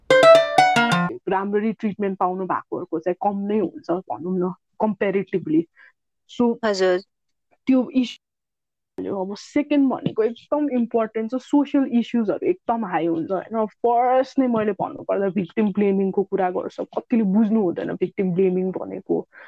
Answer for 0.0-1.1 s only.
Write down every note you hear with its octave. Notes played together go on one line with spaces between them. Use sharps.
C5
E5
D5
F#5
A#3
F3